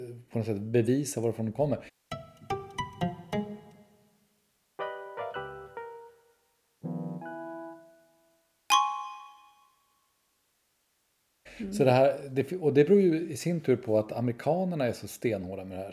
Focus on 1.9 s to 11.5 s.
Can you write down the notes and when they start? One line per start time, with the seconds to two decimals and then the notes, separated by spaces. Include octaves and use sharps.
2.12 E5
2.50 G4
2.79 B5
3.01 F3
3.33 G#3
4.79 G4 B4 D5 D#5 B5 F#6
5.17 A#4 B4 D5 E5 F5
5.34 C#2 G4 B4 E6 F#6
5.77 A#4
6.84 G2 D#3 F3 B3
7.21 E4 G#5 F#6
8.70 G#5 C6 C#6